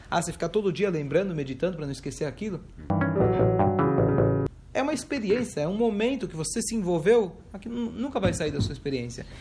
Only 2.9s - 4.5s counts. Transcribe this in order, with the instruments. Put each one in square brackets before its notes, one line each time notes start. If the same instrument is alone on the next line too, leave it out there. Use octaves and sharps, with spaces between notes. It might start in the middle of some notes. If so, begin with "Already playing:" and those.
Already playing: [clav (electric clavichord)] G2 [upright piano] D#3 E3
[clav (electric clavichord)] C#4
[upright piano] G3
[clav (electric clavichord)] A1 [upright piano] F#3
[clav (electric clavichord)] A1
G2
[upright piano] C#3 [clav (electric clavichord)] E3
[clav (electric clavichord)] A1
[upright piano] C#3
[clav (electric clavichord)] A1